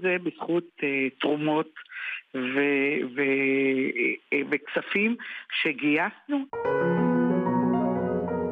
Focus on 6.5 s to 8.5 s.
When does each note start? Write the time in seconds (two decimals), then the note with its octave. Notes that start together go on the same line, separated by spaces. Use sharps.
6.53 A#4
6.65 C#3 B4
6.81 F3
6.97 B3
7.14 F3
7.30 F#3 C#5
7.46 B2 A#5
7.62 F#3 G#5
7.73 F5
7.79 F#3 D#5
7.84 C#5
7.95 F2 B4
8.07 G#4
8.11 F2
8.18 G#4
8.28 B3 A#4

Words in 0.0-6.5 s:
זה בזכות uh, תרומות ו- ו- אה, וכספים שגייסנו